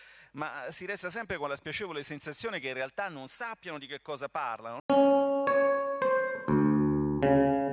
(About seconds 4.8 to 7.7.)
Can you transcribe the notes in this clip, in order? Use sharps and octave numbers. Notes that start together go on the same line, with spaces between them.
C#4
C#5
C5
D2
C#3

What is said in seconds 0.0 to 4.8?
ma si resta sempre con la spiacevole sensazione che in realtà non sappiano di che cosa parlano.